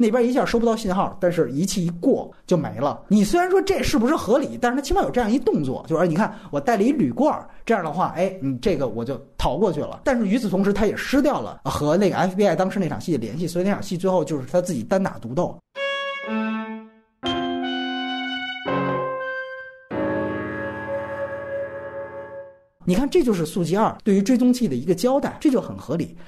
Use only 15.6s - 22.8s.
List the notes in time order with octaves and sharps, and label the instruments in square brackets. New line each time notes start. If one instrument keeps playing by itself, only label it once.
[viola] C#5
A3
[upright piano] C4 F4 G7
[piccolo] F#5
[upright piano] C#3 F#3 C5
C5
[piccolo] G6
[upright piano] F2 G#2 B2 [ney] C#5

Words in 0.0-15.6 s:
那边一下收不到信号，但是仪器一过就没了。你虽然说这是不是合理，但是他起码有这样一动作，就是，你看我带了一铝罐，这样的话，哎，你这个我就逃过去了。但是与此同时，他也失掉了和那个 FBI 当时那场戏的联系，所以那场戏最后就是他自己单打独斗。